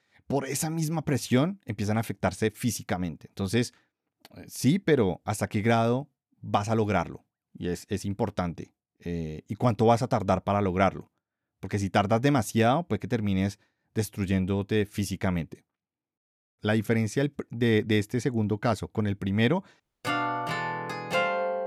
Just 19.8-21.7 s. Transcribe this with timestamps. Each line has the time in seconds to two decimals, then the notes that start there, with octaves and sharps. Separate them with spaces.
20.05 B2 D4 F5
20.47 E3 G#3 A4
20.89 G#4
21.11 G3 A3 C5 F5